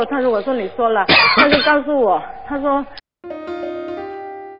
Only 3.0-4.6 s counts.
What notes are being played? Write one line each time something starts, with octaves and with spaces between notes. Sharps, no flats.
F4
D#4
F4
D#4
F4
G4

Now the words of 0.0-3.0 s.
他说我说你说了，他就告诉我，他说